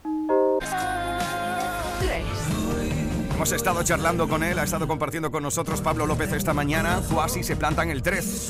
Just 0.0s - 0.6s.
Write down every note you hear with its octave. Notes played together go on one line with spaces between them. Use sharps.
D#4
G4 C5 D#5 A#5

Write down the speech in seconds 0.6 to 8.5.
3. Hemos estado charlando con él, ha estado compartiendo con nosotros Pablo López esta mañana. Cuasi se planta en el 3.